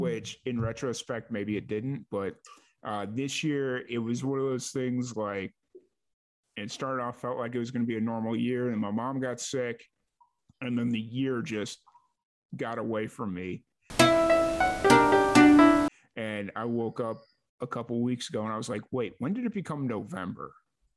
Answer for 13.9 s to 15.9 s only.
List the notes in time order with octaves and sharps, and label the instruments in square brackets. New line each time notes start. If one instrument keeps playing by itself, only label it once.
[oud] E4 [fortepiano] E5
[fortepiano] E5
F#5
G4
[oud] D4 [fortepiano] A#4
[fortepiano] G4
[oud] D4 [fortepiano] F#4
[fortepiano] E4